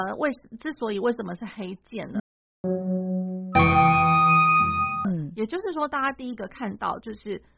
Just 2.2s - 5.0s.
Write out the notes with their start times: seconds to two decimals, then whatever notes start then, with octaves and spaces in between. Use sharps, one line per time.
2.64 F#3
3.55 E3 G5 C#6 D#6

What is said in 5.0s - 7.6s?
嗯，也就是说，大家第一个看到就是